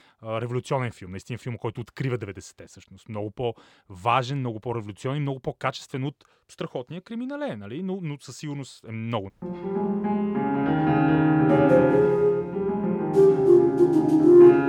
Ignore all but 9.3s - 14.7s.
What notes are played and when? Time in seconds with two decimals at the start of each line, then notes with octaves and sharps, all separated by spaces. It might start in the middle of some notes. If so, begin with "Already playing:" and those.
9.42 F3
9.63 G3
9.75 G#3
9.83 G3
10.04 G#3
10.35 C#3
10.54 C#3
10.66 D#3
10.87 C#3
11.08 D#3
11.40 C3
11.49 C#3 C#5
11.69 F3 C5
11.91 G#4
12.53 G3
12.68 G#3
12.83 F3
12.99 D#3
13.15 C#3 G4
13.36 C3
13.46 F4
13.57 C#3
13.77 D#3 F4
13.93 D#4
13.99 C#3
14.09 D#4
14.19 C3 F4
14.40 C#3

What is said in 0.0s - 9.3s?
Революционен филм. Наистина филм, който открива 90-те всъщност. Много по-важен, много по-революционен, много по-качествен от страхотния криминале, нали? но, но със сигурност е много